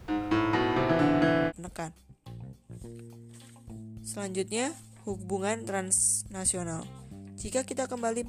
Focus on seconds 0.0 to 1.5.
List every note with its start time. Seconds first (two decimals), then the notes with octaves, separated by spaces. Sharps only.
0.08 G#2
0.31 A2
0.53 B2
0.76 C3
0.89 E3
0.99 D3
1.22 E3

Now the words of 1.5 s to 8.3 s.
penekan. Selanjutnya, hubungan transnasional. Jika kita kembali